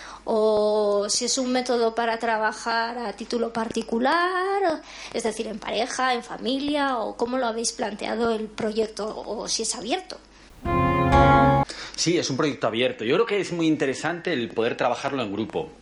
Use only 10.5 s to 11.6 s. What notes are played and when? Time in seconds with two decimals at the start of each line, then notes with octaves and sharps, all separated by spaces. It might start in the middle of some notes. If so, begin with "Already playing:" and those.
10.65 F2 C#3 C4 F4
11.12 D2 A#3 C#4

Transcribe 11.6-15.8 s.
Sí, es un proyecto abierto. Yo creo que es muy interesante el poder trabajarlo en grupo.